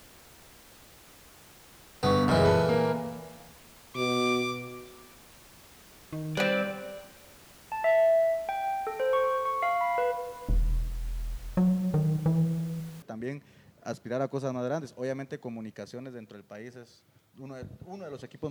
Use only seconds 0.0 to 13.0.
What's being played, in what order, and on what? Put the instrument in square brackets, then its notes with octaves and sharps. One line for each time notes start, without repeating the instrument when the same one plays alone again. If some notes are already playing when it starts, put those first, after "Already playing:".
[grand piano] G1 C#6 [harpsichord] B3
[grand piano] F#1 C#2 G#3 [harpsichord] A#2 E3
[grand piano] A4 B4
A#3
[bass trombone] B2 [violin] D6
[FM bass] D#3
[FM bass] G3 [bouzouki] C4 B4 [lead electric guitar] D5
[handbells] A5
E5
G5
A4
C5
C#6
C#6
F5
B5
B4
[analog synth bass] E1
F#3
D#3
E3